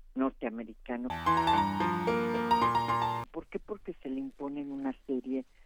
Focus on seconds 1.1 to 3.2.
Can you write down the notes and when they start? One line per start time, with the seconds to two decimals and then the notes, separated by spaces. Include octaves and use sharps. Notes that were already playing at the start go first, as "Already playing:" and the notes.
Already playing: E2 A5
1.26 E3 C6
1.37 A#5
1.47 A5
1.53 G2 A#5
1.80 F3
2.07 A#3
2.34 A#3
2.51 A#5
2.62 A#2 C6
2.75 A#5
2.88 A#2 C6
3.02 A5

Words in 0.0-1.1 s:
norteamericano.